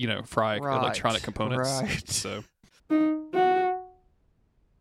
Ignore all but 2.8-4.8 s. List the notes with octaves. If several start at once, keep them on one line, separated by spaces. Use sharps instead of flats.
D#4
F#4